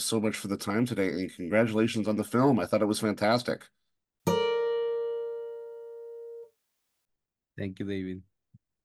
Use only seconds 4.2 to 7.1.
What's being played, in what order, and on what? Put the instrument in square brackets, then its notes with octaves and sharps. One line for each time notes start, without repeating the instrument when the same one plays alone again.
[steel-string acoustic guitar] A#4 D5